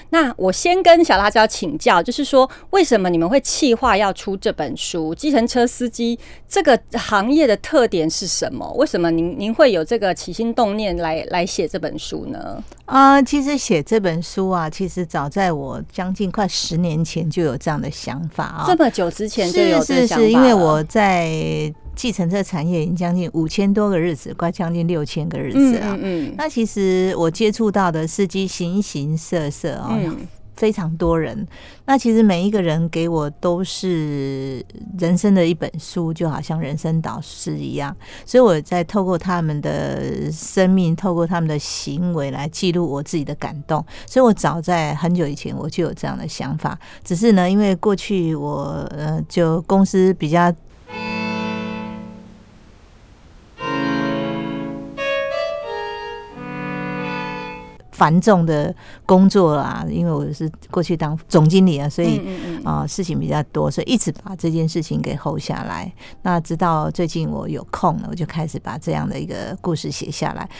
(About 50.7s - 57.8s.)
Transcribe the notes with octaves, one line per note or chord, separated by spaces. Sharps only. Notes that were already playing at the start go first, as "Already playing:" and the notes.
A2 F#3 A3 A4 B4
C#3 E3 A3 C#4 A#4 C5
C#5 D#5
D5 E5
G#4 A#4
D3 F#3 B3
A4 B4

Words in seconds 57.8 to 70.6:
繁重的工作啊，因为我是过去当总经理啊，所以 啊事情比较多，所以一直把这件事情给 hold 下来。那直到最近我有空了，我就开始把这样的一个故事写下来。